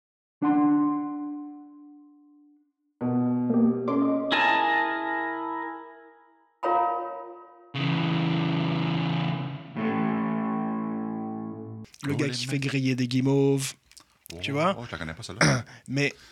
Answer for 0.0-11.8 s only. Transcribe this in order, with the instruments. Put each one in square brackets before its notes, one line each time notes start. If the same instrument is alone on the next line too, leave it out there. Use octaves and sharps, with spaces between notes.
[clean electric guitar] D4 F#5 C6
[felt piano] B2
[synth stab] A#3 G4
[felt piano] C#4 [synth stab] A4 C6 D6
[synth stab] D#5
[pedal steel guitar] E4 G#4 A#4 G#5 A5
[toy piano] F4 A#4 C#5 F5 A#5 B5
[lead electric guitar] C#3 E3
[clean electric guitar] A2 A3 C#4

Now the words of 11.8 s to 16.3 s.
le Oh, gars qui fait griller des guimauves, Tu vois Oh, je la connais pas, mais